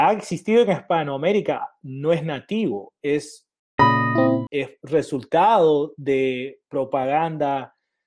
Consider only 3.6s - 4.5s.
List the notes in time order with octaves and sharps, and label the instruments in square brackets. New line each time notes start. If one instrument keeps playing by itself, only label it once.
[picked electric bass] A#2 C#3 [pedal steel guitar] D#5 [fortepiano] B5
[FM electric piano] C4 E4